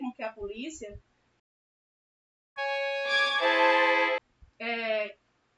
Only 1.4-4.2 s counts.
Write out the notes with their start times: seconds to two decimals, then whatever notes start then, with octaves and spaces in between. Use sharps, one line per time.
2.57 C#5 G#5
3.06 D6 G#6
3.41 E4 G#4 C5 A5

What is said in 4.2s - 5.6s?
é,